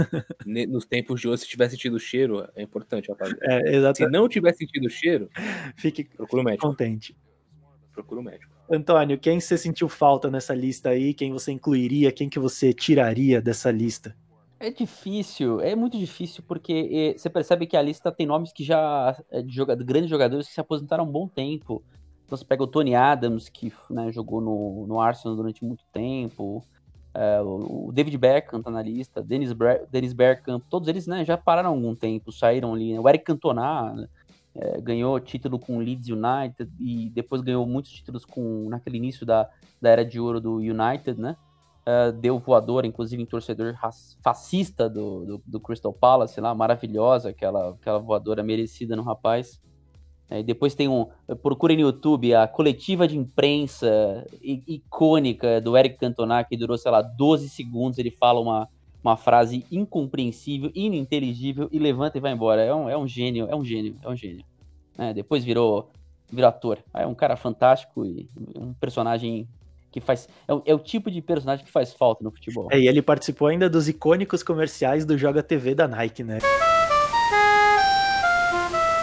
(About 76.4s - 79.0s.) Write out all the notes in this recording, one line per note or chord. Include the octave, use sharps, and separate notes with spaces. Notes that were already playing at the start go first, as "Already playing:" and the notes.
C#5
E5
D5
A#5
G#4
G5
F5
F4
E5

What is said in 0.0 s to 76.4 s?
Nos tempos de hoje, se tiver sentido o cheiro, é importante, rapaziada. É, exatamente. Se não tiver sentido o cheiro, fique procura o médico. contente. Procura o médico. Antônio, quem você sentiu falta nessa lista aí? Quem você incluiria? Quem que você tiraria dessa lista? É difícil, é muito difícil, porque você percebe que a lista tem nomes que já. É, de jogador, grandes jogadores que se aposentaram há um bom tempo. Então você pega o Tony Adams, que né, jogou no, no Arsenal durante muito tempo. É, o David Beckham tá na lista, Dennis, Dennis Bergkamp, todos eles né, já pararam há algum tempo, saíram ali. Né? O Eric Cantona é, ganhou título com o Leeds United e depois ganhou muitos títulos com naquele início da, da era de ouro do United, né? Uh, deu voador, inclusive, em torcedor fascista do, do, do, Crystal Palace lá, maravilhosa, aquela, aquela voadora merecida no rapaz. É, depois tem um. Procure no YouTube a coletiva de imprensa icônica do Eric Cantona, que durou, sei lá, 12 segundos. Ele fala uma, uma frase incompreensível, ininteligível e levanta e vai embora. É um, é um gênio, é um gênio, é um gênio. É, depois virou, virou ator. É um cara fantástico e um personagem que faz. É o, é o, tipo de personagem que faz falta no futebol. É, e ele participou ainda dos icônicos comerciais do Joga TV da Nike, né?